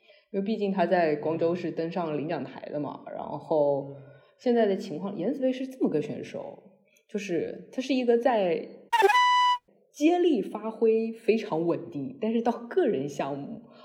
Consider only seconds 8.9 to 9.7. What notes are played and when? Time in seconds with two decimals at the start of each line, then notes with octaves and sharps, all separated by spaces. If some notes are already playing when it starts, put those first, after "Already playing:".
8.93 A#5
8.98 A5
9.03 G4
9.08 G#5
9.13 B5